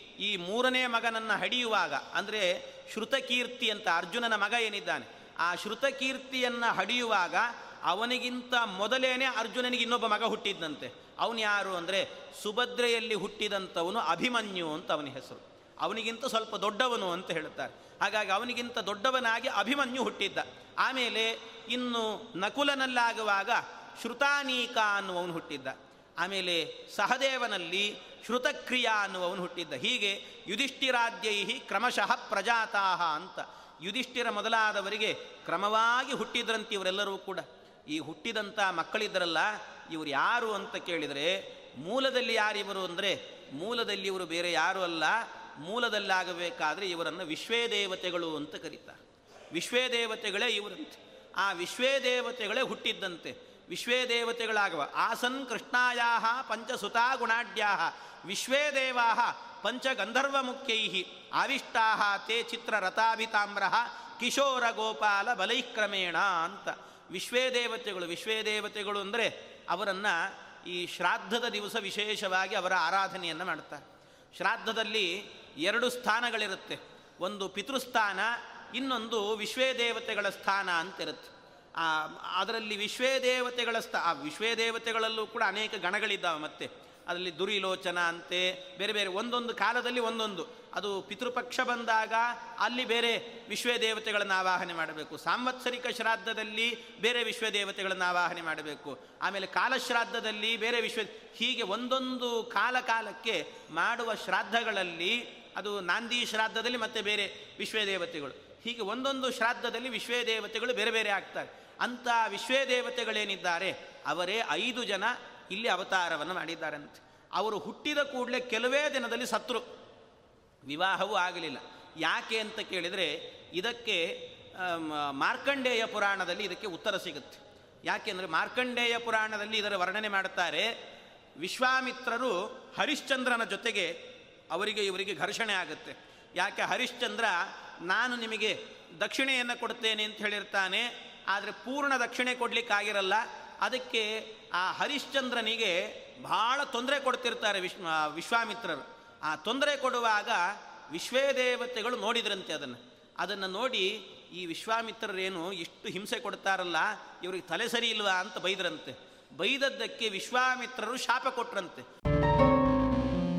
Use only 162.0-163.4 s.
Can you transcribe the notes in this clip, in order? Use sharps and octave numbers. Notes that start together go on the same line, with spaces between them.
A#1 E2 D3
A#5
C4 C#5
G#1
B1 B3
F3